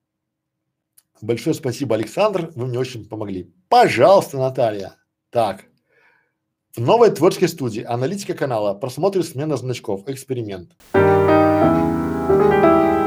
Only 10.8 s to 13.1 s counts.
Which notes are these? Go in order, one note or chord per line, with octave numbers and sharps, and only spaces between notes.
G2 D#3 G3 G4
D#4
E2 C#3 E3 E4
D#2 D#3 G3 G4
G#3 G#4
G3 G4
E4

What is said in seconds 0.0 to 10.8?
большое спасибо, Александр, вы мне очень помогли. Пожалуйста, Наталья. Так, В новой творческой студии аналитика канала, просмотр смена значков, эксперимент.